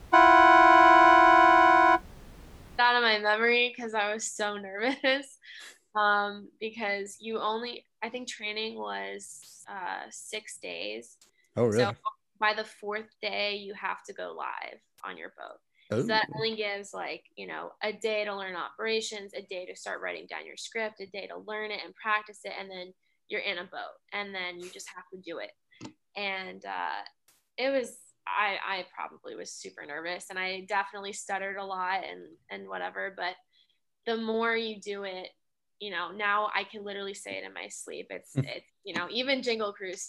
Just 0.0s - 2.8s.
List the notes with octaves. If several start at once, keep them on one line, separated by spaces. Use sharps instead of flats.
E4 F4 F#5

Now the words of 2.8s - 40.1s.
out of my memory because I was so nervous. Um, because you only, I think training was uh, six days. oh really? So by the fourth day, you have to go live on your boat. So that Oh. only gives like, you know, a day to learn operations, a day to start writing down your script, a day to learn it and practice it, and then you're in a boat and then you just have to do it. And uh, it was I I probably was super nervous and I definitely stuttered a lot and and whatever, but the more you do it, you know, now I can literally say it in my sleep. It's it's you know, even Jingle Cruise